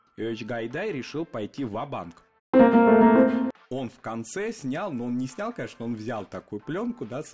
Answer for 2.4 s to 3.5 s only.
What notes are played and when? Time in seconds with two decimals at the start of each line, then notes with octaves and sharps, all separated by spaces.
2.53 C4
2.59 A#3
2.73 A#3
2.87 A3
3.01 A#3
3.15 C4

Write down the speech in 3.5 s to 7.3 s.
Он в конце снял, но он не снял, конечно, он взял такую пленку, да, с